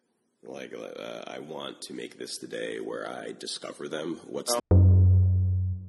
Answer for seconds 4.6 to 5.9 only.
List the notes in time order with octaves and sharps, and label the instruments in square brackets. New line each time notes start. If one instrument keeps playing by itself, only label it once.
[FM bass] F#2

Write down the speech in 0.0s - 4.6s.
like uh, I want to make this the day where I discover them, what's oh,